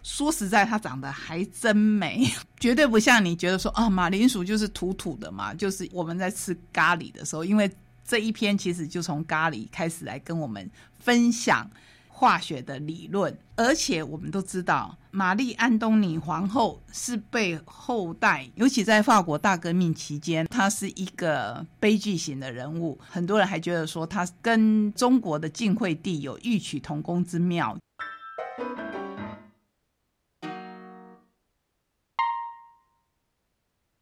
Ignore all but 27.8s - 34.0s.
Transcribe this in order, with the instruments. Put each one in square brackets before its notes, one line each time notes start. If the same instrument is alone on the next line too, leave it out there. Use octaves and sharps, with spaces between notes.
[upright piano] E6 G6 A6
C5 D#5 F#5 G5
B3 C#4 D#4 B4 C5
G1 D2 C#4 E4 G6
G3 C#4 F#4 G4 G5
A#1 F2 G#2
[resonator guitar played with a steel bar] F#3 A#3 D#4 F#4
[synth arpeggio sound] A#5 C6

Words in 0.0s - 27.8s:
说实在，它长得还真美，绝对不像你觉得说啊，马铃薯就是土土的嘛。就是我们在吃咖喱的时候，因为这一篇其实就从咖喱开始来跟我们分享化学的理论，而且我们都知道。玛丽·安东尼皇后是被后代，尤其在法国大革命期间，她是一个悲剧型的人物。很多人还觉得说她跟中国的晋惠帝有异曲同工之妙。